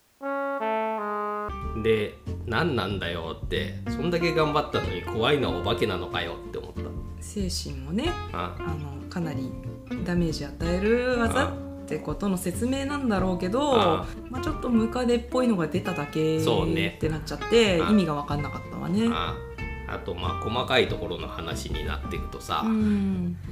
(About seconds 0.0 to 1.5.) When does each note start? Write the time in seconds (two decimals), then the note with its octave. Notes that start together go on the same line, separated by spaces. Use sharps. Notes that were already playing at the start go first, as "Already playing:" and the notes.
0.22 C#4
0.60 A3
0.98 G#3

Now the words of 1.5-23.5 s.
あで何なんだよってそんだけ頑張ったのに怖いのはお化けなのかよって思った。精神をねああのかなりダメージ与える技ってことの説明なんだろうけどあまあ、ちょっとムカデっぽいのが出ただけってなっちゃってあ意味が分かんなかったわね。ああ。とまあ細かいところの話になっていくとさ、うん。